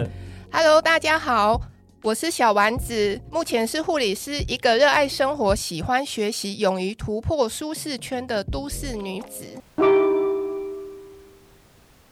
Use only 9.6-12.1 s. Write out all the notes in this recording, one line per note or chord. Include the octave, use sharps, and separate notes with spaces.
D#4 E4 G4 D6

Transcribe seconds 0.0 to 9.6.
Hello，大家好。我是小丸子，目前是护理师，一个热爱生活、喜欢学习、勇于突破舒适圈的都市女子。